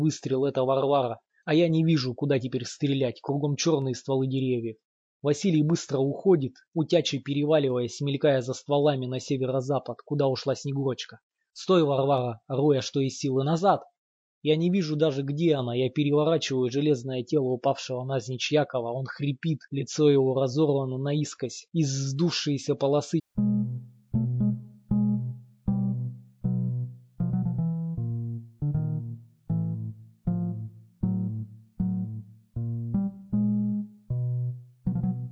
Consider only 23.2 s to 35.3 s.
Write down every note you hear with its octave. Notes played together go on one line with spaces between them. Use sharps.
B2 G#3
B2 A3
G#3
B2 G#3
B2 G3
B2 F#3
B2 F3
F#3
F3
E3
A#2
D3
A#2 D#3
A2 E3
A2 F3
A2 F#3
A2 F#3
A#2
G3
A#2 G#3
B2
B2 F#3
F3
F#3